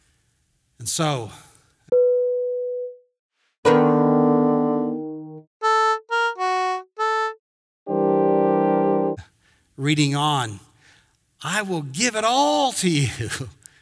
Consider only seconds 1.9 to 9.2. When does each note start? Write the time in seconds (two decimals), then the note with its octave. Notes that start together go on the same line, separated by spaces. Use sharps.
1.92 B4
3.65 D3 D#3 B3 A#4 B4
5.63 A4
6.11 A#4
6.38 F#4
6.99 A4
7.89 E3 G3 D4 G4 A#4 C5